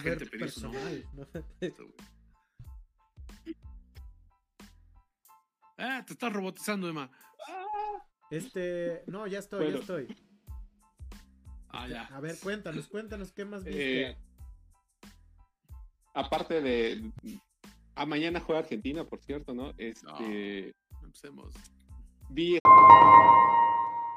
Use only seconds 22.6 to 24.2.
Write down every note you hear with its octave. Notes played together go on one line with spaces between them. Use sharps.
C6
C6
A#5
C6
A#5